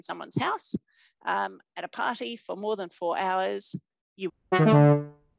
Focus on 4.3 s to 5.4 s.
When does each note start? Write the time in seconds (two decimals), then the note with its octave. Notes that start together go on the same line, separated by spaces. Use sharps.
4.52 F#3
4.59 D#3
4.65 A3
4.72 D3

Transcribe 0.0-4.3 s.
someone's house um, at a party for more than four hours, you